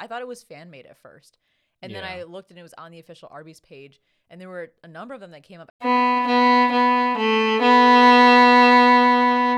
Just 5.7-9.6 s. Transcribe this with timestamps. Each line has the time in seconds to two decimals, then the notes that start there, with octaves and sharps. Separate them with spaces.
5.83 B3
6.27 B3
6.72 B3
7.17 A3
7.62 B3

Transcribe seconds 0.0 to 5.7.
I thought it was fan made at first. And yeah. then i looked and it was on the official arby's page. And there were a number of them that came up.